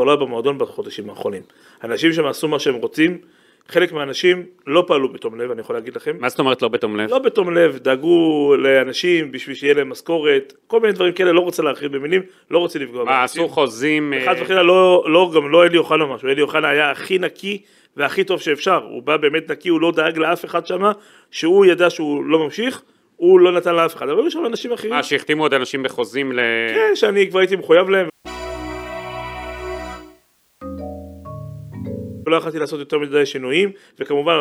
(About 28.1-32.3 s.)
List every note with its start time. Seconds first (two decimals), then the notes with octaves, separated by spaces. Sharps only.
28.25 B1 D#4 F#4 E5 B5 D7
30.61 E2 G3 C4 C#4 C5 D#6
30.78 A#4 D5 D#5 F#5
31.25 A2 D3 D#5 C#6
31.72 F#2 A2 G3 B3 C#4
31.85 A3 G#4 A4 B4 C#5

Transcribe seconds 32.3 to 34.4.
ולא יכולתי לעשות יותר מדי שינויים, וכמובן